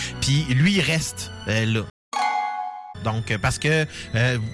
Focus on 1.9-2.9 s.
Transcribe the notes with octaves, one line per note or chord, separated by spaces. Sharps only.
F#5 G#5 C6 C#6